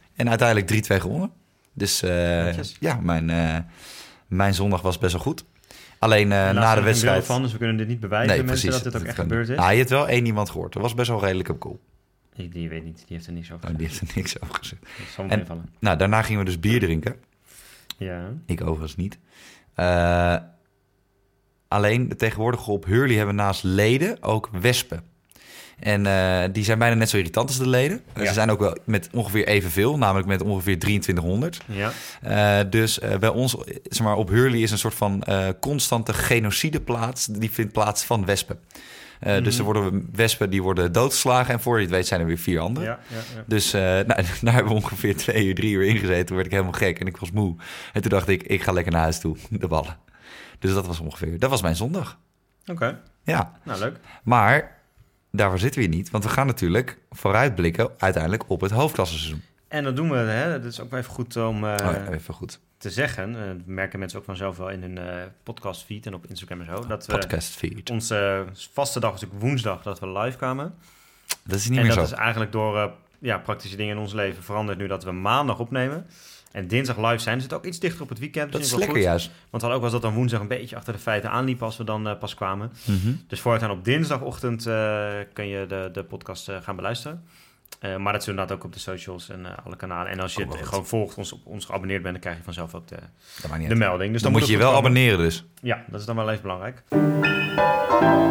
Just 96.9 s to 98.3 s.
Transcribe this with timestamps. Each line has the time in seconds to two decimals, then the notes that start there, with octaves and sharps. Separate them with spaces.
96.92 D3 D#3 G3
97.22 F6 A6 D#7 F7 F#7
97.58 B4 C5 D5 G#5
97.89 E4 D5 F5 A#5 C6 E6
98.01 A1 E4 E5 G5 G6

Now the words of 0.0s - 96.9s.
En uiteindelijk 3-2 gewonnen. Dus eh, Netjes. ja, mijn, mijn zondag was best wel goed. Alleen eh, na de er wedstrijd... van, dus we kunnen dit niet bewijzen nee, mensen precies. dat dit ook echt kan gebeurd is. Ah, je hebt wel één iemand gehoord. Dat was best wel redelijk op cool. Die, die weet niet, die heeft er niks over gezegd. die heeft er niks over gezegd. Dat zal En-. Nou, daarna gingen we dus bier drinken. Ja. Ik overigens niet. Eh, alleen tegenwoordig op Hurley hebben we naast leden ook wespen. En eh, die zijn bijna net zo irritant als de leden. Ja. Ze zijn ook wel met ongeveer evenveel, namelijk met ongeveer 2300. Ja. Eh, dus eh, bij ons, zeg maar, op Hurley is een soort van constante genocide plaats. Die vindt plaats van wespen. Dus Mhm. er worden wespen die worden doodgeslagen. En voor je het weet zijn er weer vier andere. Ja, ja, ja. Dus nou, daar hebben we ongeveer twee uur, drie uur ingezeten. Toen werd ik helemaal gek en ik was moe. En toen dacht ik, ik ga lekker naar huis toe, de ballen. Dus dat was ongeveer, dat was mijn zondag. Oké, Ja, nou leuk. maar daarvoor zitten we hier niet. Want we gaan natuurlijk vooruitblikken uiteindelijk op het hoofdklassenseizoen. En dat doen we, hè. dat is ook wel even goed om eh, oh, ja, even goed. te zeggen. Eh, dat merken mensen ook vanzelf wel in hun eh podcastfeed en op Instagram en zo. Dat we, Podcast feed. onze vaste dag is ook woensdag dat we live kwamen. Dat is niet en meer dat zo. is eigenlijk door eh, ja, praktische dingen in ons leven veranderd nu dat we maandag opnemen. En dinsdag live zijn. Dus het ook iets dichter op het weekend. Dat Dus is lekker goed. juist. Want we hadden ook eens dat dan woensdag een beetje achter de feiten aanliepen als we dan eh, pas kwamen. Mhm. Dus voortaan op dinsdagochtend eh, kun je de, de podcast eh, gaan beluisteren. Eh, maar dat is inderdaad ook op de socials en eh, alle kanalen. En als je het gewoon volgt, ons, op ons geabonneerd bent, dan krijg je vanzelf ook de, niet de uit. melding. Dus Dan dan, moet je het je wel komen. abonneren dus. Ja, dat is dan wel even belangrijk.